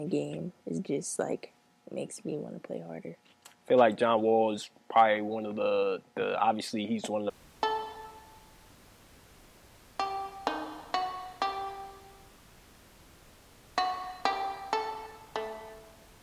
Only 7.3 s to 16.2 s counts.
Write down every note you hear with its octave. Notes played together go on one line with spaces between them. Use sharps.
A4
G4
D#4
F#4
G4
F#4
G4
A4
A3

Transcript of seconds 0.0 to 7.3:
the game. is just like makes me want to play harder. Feel like John Wall is probably one of the, the obviously he's one of the